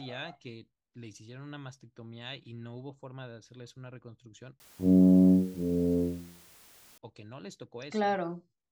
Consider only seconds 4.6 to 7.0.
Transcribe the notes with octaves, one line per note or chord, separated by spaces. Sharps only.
F#2
F2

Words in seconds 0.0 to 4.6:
día que les hicieron una mastectomía y no hubo forma de hacerles una reconstrucción